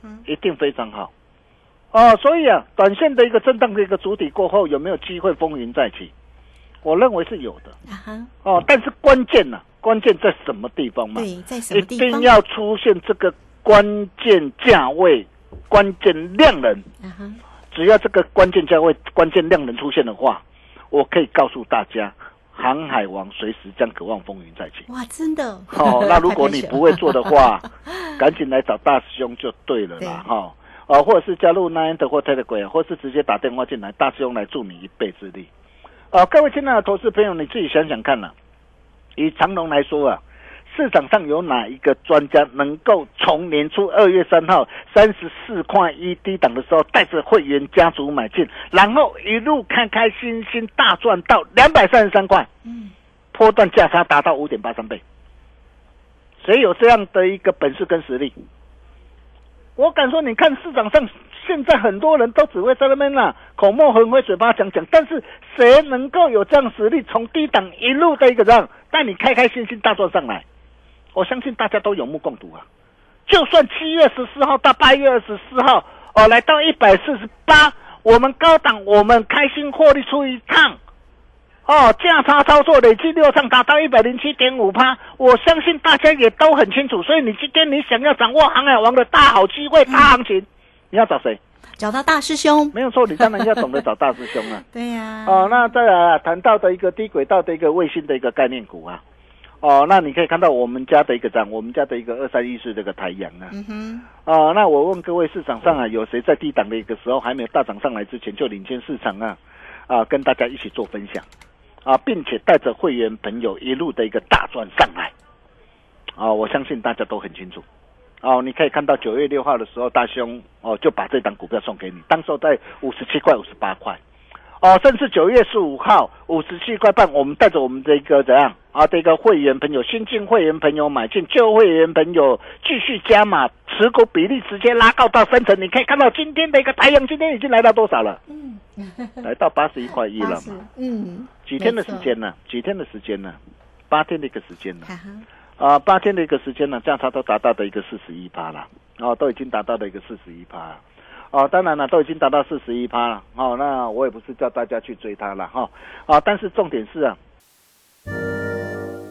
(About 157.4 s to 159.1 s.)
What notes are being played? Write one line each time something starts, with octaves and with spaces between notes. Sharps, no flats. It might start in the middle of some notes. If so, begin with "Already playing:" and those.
G#1 G2 E3 A#4 D5